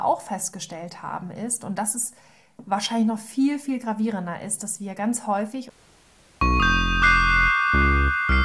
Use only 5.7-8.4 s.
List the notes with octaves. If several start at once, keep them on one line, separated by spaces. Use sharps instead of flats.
B1 C#6
F1 D#6 G6
D6 F#6 C7
C#2
C2 F6 C7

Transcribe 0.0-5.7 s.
auch festgestellt haben ist, und das ist wahrscheinlich noch viel, viel gravierender ist, dass wir ganz häufig